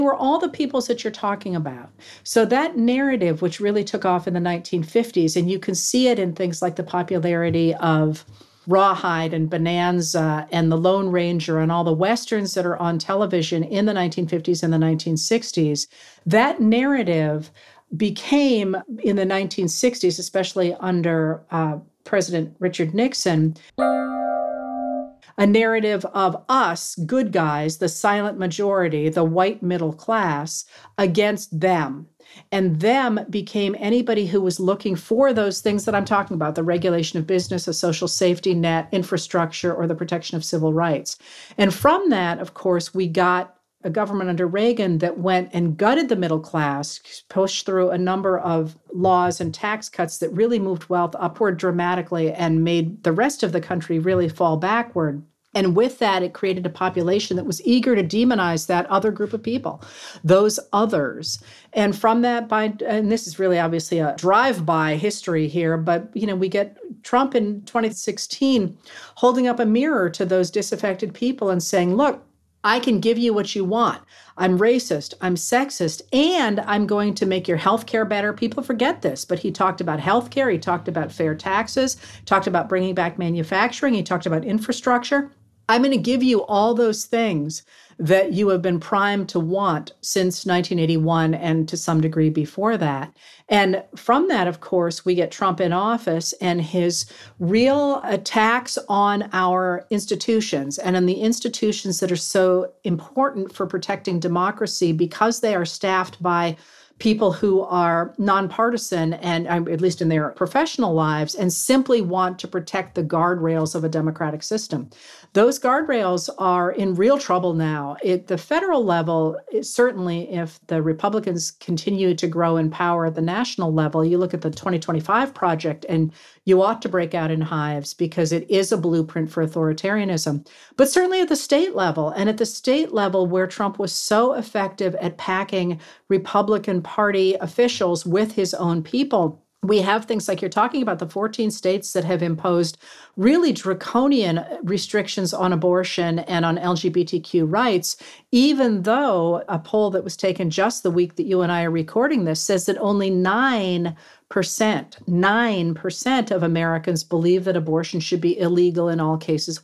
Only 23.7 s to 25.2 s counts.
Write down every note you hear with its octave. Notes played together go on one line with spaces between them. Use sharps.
C4 D5 D#5 F5 G5